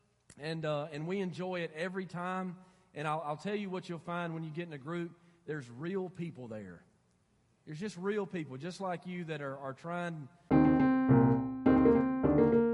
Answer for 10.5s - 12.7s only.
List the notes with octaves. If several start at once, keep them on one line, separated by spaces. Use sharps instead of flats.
D#2 D#3 C4
C4
C4
C2 A#2
D#2 D#3 C4
C4
A#3
C4
D#2 D3 D4
A#3
A#3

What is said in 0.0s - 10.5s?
And, uh, and we enjoy it every time. And I'll, I'll tell you what you'll find when you get in a group there's real people there. There's just real people, just like you, that are, are trying